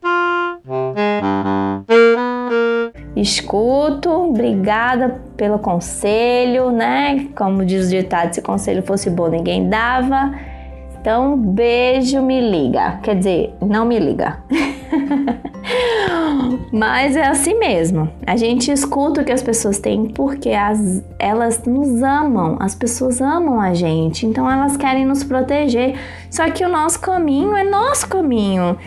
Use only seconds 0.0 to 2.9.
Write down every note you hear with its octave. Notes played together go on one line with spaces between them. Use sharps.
F4
C3
G#3
G2
G2
A#3
B3
A#3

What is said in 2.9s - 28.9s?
Escuto, obrigada pelo conselho, né? Como diz o ditado, se conselho fosse bom, ninguém dava. Então, beijo, me liga. Quer dizer, não me liga. Mas é assim mesmo. A gente escuta o que as pessoas têm porque as, elas nos amam. As pessoas amam a gente, então elas querem nos proteger. Só que o nosso caminho é nosso caminho.